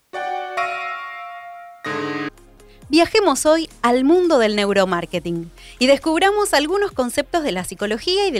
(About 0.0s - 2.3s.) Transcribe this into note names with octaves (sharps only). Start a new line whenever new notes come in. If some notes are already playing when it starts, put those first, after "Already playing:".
F#4 D5 F#5 G5
F5 C#6 E6 A#6 D7 D#7
G#2 D3 D#6 A#6